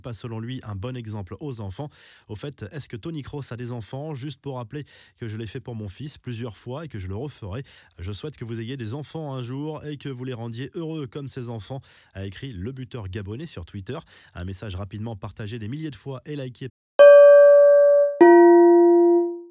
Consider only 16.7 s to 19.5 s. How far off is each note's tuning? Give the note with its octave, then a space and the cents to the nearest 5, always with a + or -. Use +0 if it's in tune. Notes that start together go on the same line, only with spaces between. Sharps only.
D5 -35
F4 -20